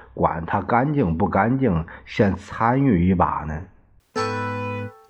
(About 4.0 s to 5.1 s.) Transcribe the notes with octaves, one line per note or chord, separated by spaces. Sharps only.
G#2 B3 A4 B4 G5 C#6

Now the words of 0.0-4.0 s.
管他干净不干净，先参与一把呢？